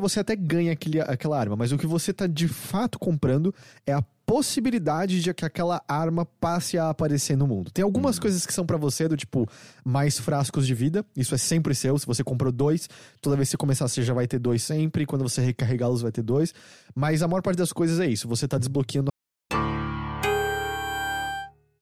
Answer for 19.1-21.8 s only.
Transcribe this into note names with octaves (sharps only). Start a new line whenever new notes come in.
D2 A2 A5 D6
G#4 G5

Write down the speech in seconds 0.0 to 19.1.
você até ganha aquele, aquela arma, mas o que você tá de fato comprando é a possibilidade de que aquela arma passe a aparecer no mundo. Tem algumas uhum. coisas que são para você, do tipo, mais frascos de vida. Isso é sempre seu. Se você comprou dois, toda vez que você começar, você já vai ter dois sempre. Quando você recarregá-los, vai ter dois. Mas a maior parte das coisas é isso. Você tá desbloqueando